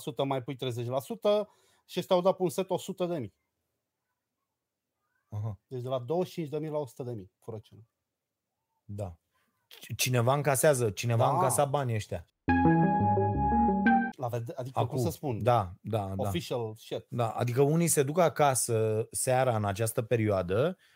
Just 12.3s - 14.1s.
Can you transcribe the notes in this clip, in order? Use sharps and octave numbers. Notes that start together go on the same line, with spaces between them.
F2 G#5
E3
G3
G#2
G3
C#2
A#3
G3
A#3 G5